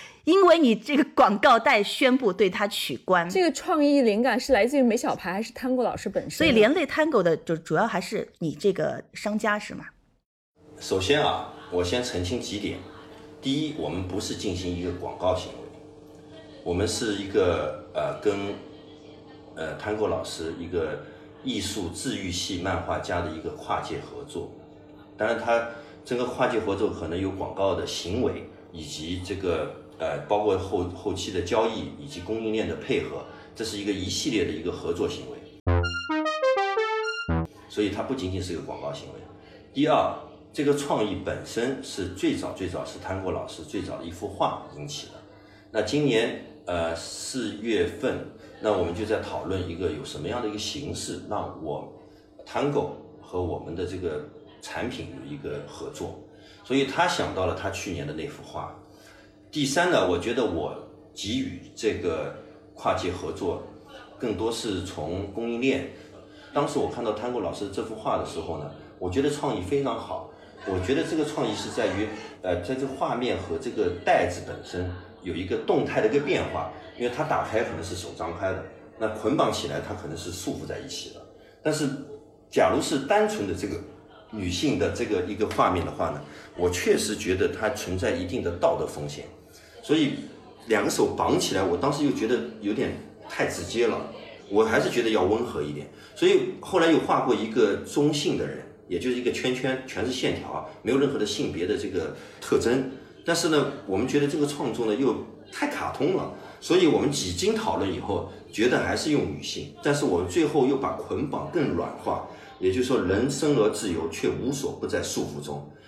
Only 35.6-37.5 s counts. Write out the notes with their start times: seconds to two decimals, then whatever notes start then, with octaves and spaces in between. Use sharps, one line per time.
35.66 F2
35.83 F6
36.09 D#4
36.25 D#5
36.42 C5
36.56 G4
36.76 A4
37.02 F6
37.28 E2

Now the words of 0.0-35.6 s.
因为你这个广告带宣布对他取关，这个创意灵感是来自于梅小排还是汤果老师本身？所以连累 Tango 的就主要还是你这个商家是吗？首先啊，我先澄清几点。第一，我们不是进行一个广告行为，我们是一个呃跟 呃 Tango 老师一个 艺术治愈系漫画家的一个跨界合作。当然，他这个跨界合作可能有广告的行为，以及这个呃包括后后期的交易以及供应链的配合，这是一个一系列的一个合作行为，